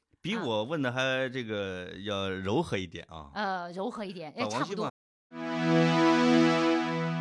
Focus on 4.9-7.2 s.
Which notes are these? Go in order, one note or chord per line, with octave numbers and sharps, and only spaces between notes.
E3 B3 E4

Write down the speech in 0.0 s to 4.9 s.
比我问的还这个要柔和一点啊，呃柔和一点，哎，把王熙凤差不多。